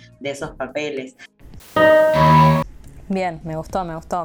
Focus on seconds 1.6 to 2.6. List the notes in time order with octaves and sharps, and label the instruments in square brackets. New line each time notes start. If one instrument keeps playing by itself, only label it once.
[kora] D#4
[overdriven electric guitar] D#2 [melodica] E4 [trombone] C#5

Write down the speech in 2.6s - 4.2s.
Bien, me gustó, me gustó.